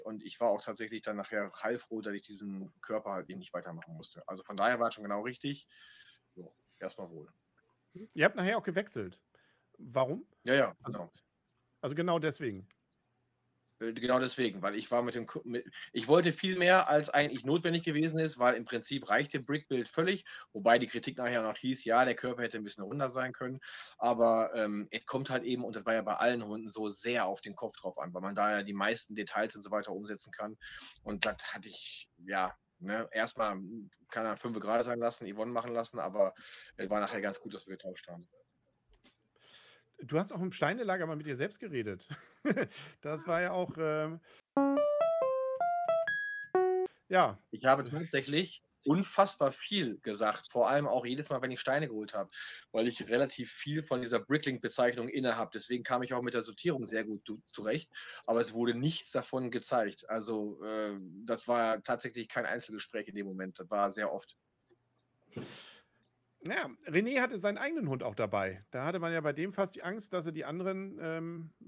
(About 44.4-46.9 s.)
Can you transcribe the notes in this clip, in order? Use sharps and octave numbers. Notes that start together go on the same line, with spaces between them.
C#4
D5
E5
C5
F5
E5
G#6
F#4